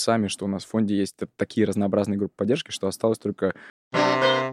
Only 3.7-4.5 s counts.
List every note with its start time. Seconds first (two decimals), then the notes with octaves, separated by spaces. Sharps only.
3.94 C3 F#3 B3 D4
4.21 A#3 B4 C5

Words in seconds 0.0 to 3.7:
сами, что у нас в фонде есть такие разнообразные группы поддержки, что осталось только